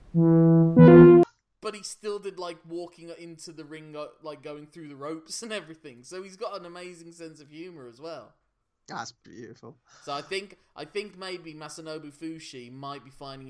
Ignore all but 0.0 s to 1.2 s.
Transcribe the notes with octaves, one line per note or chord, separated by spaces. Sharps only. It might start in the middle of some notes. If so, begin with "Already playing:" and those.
E3
E3 B3 B4
F4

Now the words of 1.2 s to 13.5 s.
but he still did like walking into the ring, like going through the ropes and everything. So he's got an amazing sense of humor as well. That's beautiful. So I think I think maybe Masanobu Fuchi might be finding